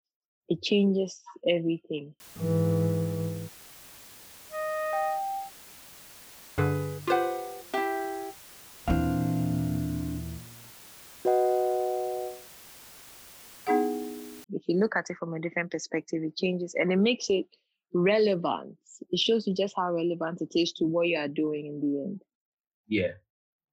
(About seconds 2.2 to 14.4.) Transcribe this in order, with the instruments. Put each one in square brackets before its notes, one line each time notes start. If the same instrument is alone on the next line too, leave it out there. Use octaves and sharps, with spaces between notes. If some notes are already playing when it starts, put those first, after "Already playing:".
[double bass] G#2 E3
[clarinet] D#5
[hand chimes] G5
[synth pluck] G2 D3 [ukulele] G#4 B4
[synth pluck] F4 C5 [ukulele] G4 B4 F#5
[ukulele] E4 G4 [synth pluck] E5
[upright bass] D#2 E3 [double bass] A#2 [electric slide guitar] C4 D4 F5
[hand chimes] F#4 B4 D#5 F#5
[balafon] B3 D#4 E4 G#4 F#5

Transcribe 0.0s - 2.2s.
it changes everything.